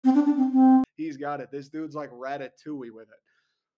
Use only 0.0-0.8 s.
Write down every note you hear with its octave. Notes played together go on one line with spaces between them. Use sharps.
C4
D4
D4
C4
C4